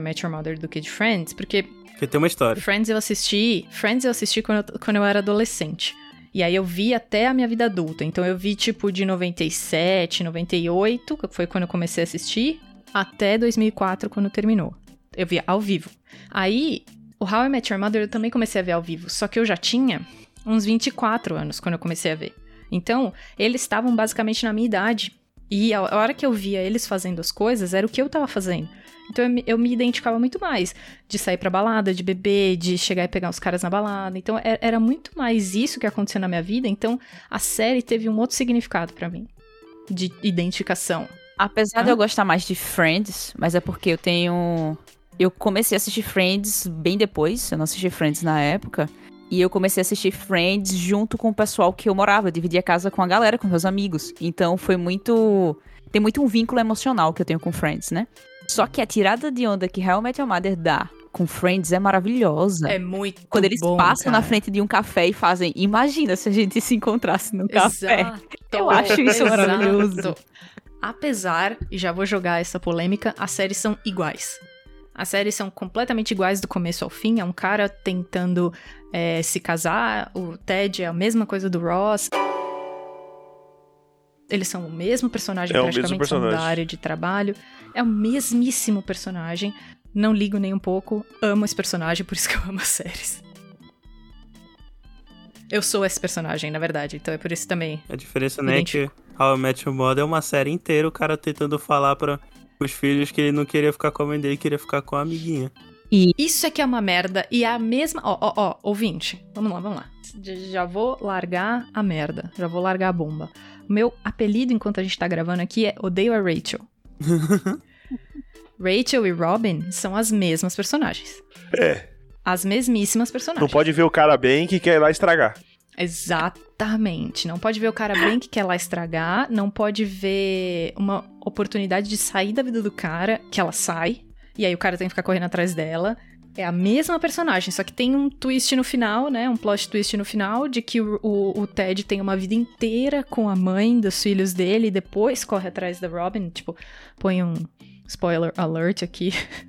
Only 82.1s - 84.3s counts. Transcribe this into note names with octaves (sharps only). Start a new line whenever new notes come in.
D3 F#3 G4 B5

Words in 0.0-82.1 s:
I Met Your Mother do que de Friends? Porque Porque tem uma história. Friends eu assisti, Friends eu assisti quando eu, quando eu era adolescente. E aí eu vi até a minha vida adulta. Então eu vi tipo de 97, 98, que foi quando eu comecei a assistir, até 2004 quando terminou. Eu via ao vivo. Aí, o How I Met Your Mother eu também comecei a ver ao vivo, só que eu já tinha uns 24 anos quando eu comecei a ver. Então, eles estavam basicamente na minha idade. E a hora que eu via eles fazendo as coisas, era o que eu tava fazendo. Então eu me, eu me identificava muito mais de sair pra balada, de beber, de chegar e pegar os caras na balada. Então é- era muito mais isso que aconteceu na minha vida. Então a série teve um outro significado pra mim de identificação. Apesar de Hã? eu gostar mais de Friends, mas é porque eu tenho. Eu comecei a assistir Friends bem depois, eu não assisti Friends na época. E eu comecei a assistir Friends junto com o pessoal que eu morava. Eu dividia a casa com a galera, com meus amigos. Então foi muito. Tem muito um vínculo emocional que eu tenho com Friends, né? Só que a tirada de onda que How I Met Your Mother dá com Friends é maravilhosa. É muito Quando eles bom, passam na cara. frente de um café e fazem. Imagina se a gente se encontrasse num café. Exato. Eu acho isso Exato. maravilhoso. Apesar, e já vou jogar essa polêmica, as séries são iguais. As séries são completamente iguais do começo ao fim. É um cara tentando é, se casar. O Ted é a mesma coisa do Ross.